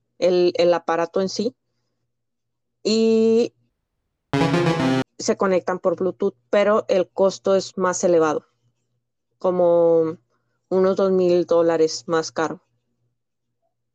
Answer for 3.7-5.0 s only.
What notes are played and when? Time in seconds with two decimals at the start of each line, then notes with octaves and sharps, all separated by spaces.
4.33 C#3
4.41 E3
4.54 F3
4.66 E3
4.80 C3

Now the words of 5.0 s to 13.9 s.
se conectan por Bluetooth, pero el costo es más elevado, como unos dos mil dólares más caro.